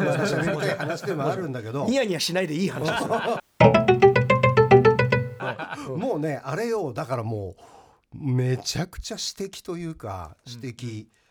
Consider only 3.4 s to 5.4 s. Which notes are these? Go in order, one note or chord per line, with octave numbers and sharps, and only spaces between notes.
A2 E3 D#4
E4
F#4
G4
B4
C5
C5
A4
B2 G4
A4
B4
B4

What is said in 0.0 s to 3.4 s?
話でもあるんだけど。ニヤニヤしないでいい話で